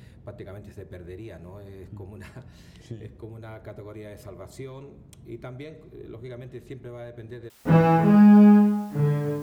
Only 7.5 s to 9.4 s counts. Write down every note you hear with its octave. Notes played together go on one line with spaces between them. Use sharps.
E3
G#3
D3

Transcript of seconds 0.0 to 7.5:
prácticamente se perdería, ¿no? Es como una, Sí. es como una categoría de salvación y también, eh, lógicamente, siempre va a depender de